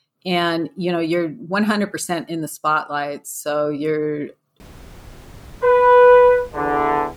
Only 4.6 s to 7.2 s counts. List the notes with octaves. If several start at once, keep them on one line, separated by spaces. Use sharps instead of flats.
B4
E2 D3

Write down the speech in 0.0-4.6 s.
And, you know, you're 100% in the spotlight. So you're